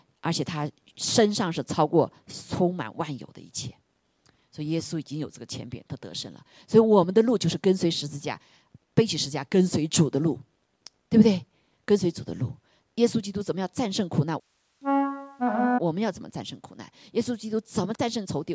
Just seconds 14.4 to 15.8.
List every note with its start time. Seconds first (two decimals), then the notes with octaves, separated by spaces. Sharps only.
14.84 C#4
15.41 B3
15.49 G#3
15.58 B3